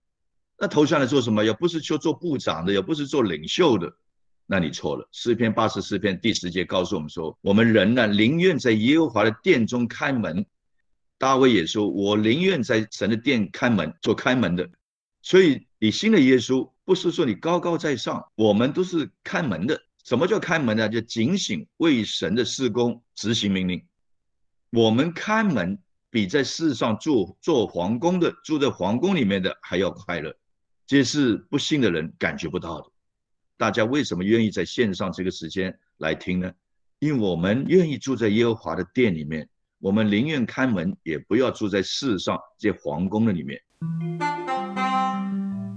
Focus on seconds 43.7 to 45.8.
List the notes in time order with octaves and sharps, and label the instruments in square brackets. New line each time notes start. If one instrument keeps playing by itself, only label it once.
[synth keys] E3
F4
[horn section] D4 [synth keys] F4
[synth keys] F4
[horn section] C4
[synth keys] G3
[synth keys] G3 [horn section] C4
[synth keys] G3
G3
G3
A2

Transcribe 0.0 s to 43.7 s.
那投降来做什么？也不是去做部长的，也不是做领袖的。那你错了。诗篇八十四篇第十节告诉我们说，我们人呢宁愿在耶和华的殿中开门。大卫也说，我宁愿在神的殿开门，做开门的。所以你信的耶稣，不是说你高高在上，我们都是开门的。什么叫开门呢？就警醒为神的事工执行命令。我们开门比在世上住做皇宫的，住在皇宫里面的还要快乐，这是不信的人感觉不到的。大家为什么愿意在线上这个时间来听呢？因为我们愿意住在耶和华的殿里面，我们宁愿开门，也不要住在世上这皇宫的里面。